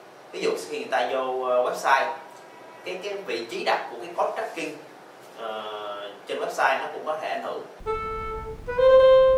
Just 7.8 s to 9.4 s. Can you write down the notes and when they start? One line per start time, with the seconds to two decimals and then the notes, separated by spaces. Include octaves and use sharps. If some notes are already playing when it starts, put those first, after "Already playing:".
7.87 A4
8.68 B4
8.78 C5
8.89 C5
8.99 C5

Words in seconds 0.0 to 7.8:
ví dụ khi người ta vô ờ, website cái cái vị trí đặt của cái code tracking uh, trên website nó cũng có thể ảnh hưởng.